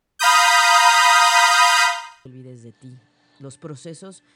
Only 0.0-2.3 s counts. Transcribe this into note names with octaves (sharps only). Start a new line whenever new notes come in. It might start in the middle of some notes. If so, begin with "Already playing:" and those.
F5 A#5 B5 D#6 G6